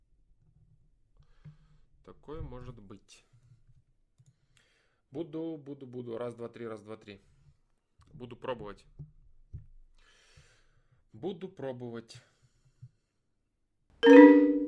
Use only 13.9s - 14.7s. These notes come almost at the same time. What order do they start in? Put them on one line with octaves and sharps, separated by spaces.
A#4 C#4 B4 G4 D4